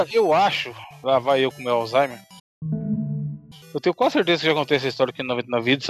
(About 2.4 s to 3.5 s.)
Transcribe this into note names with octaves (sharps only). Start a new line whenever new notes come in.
D#3
A3
G#3
D3